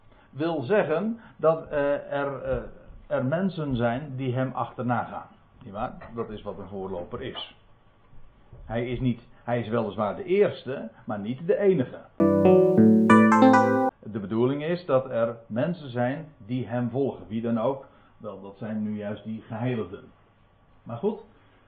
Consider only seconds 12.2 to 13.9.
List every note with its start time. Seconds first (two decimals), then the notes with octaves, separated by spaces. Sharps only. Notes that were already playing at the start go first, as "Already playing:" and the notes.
Already playing: G2 E3 B4 D5
12.45 F#3
12.78 A2
13.10 A2 B4 D5
13.32 A4 C5
13.42 C4
13.53 G4 B4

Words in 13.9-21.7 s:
De bedoeling is dat er mensen zijn die hem volgen. Wie dan ook. Wel, dat zijn nu juist die geheiligden. Maar goed,